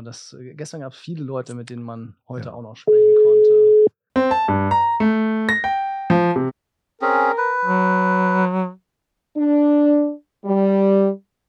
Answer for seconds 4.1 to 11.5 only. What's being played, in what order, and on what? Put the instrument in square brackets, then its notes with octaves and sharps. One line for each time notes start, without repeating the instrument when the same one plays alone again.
[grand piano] C4
A5
G2
A#5
A3
A#6
G5
F3
C3
[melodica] C4 C#4 G#4 [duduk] A#4
[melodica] B4
[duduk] F#3
[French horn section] D4
G3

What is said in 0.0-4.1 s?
Das, gestern gab es viele Leute, mit denen man heute Ja. auch noch sprechen konnte.